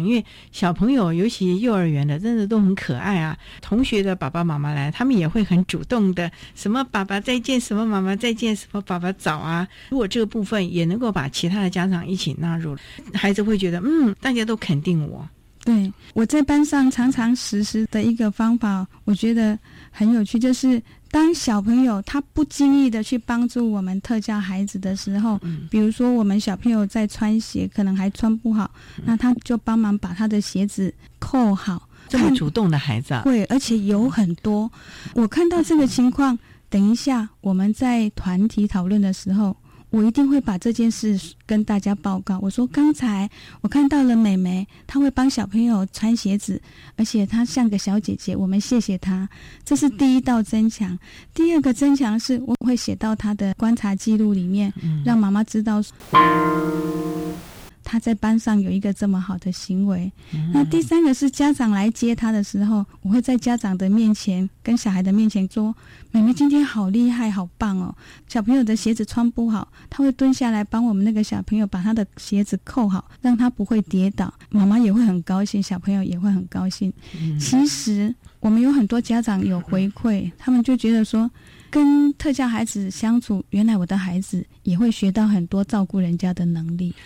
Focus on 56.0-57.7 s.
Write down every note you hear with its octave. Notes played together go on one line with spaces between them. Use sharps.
E3 F3 D#4 A#4 C6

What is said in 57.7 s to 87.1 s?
她在班上有一个这么好的行为。嗯、那第三个是家长来接他的时候，我会在家长的面前跟小孩的面前说：“妹妹今天好厉害，好棒哦！小朋友的鞋子穿不好，他会蹲下来帮我们那个小。”朋友把他的鞋子扣好，让他不会跌倒，妈妈也会很高兴，小朋友也会很高兴。嗯、其实我们有很多家长有回馈，他们就觉得说，跟特教孩子相处，原来我的孩子也会学到很多照顾人家的能力。